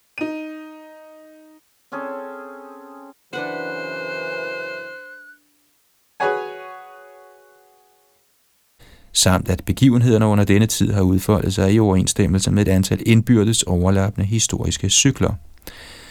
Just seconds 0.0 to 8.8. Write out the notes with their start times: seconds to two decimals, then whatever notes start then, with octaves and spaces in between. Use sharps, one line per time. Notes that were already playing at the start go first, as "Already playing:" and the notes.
0.18 D#4 D#7
1.92 C4 C#4 G#4 A4
3.33 F#2 C#3 E3 D4 B4 C5 F#5 F#6
6.20 F#4 G#4 B4 C#5 F#5 G#5